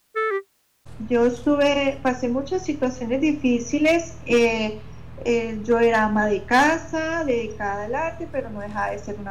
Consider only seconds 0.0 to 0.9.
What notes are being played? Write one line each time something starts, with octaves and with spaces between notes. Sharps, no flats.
A4
G4